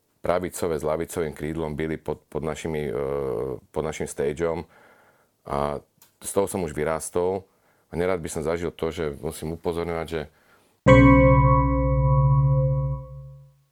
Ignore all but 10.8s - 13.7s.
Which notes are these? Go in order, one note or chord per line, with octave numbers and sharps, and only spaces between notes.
B1 C#3 C5 B5 C#6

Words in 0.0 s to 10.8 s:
pravicové s lavicovým krídlom byli pod, pod, našimi, e, pod našim stageom a z toho som už vyrástol a nerad by som zažil to, že musím upozorňovať, že